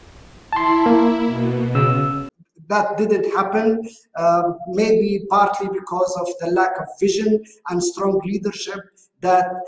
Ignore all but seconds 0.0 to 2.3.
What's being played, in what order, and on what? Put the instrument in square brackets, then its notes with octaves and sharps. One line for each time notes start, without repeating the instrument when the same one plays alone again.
[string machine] E4 [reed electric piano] A5 C6
[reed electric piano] A#3
[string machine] B2
[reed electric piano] C#3 E6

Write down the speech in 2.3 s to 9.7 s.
that didn't happen, uh, maybe partly because of the lack of vision and strong leadership that